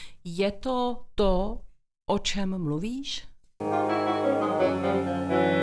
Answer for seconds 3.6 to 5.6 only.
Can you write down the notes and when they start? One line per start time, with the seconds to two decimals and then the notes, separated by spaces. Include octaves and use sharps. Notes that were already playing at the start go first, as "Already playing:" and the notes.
Already playing: G#2 D#3
3.70 F4 G4
3.88 E4 F#4
4.05 E4 F#4
4.23 B3 C#4
4.40 F#3 G#3
4.58 F#2 D3 E3 F#3
4.82 F3 G3
5.05 F3
5.28 E3 F#3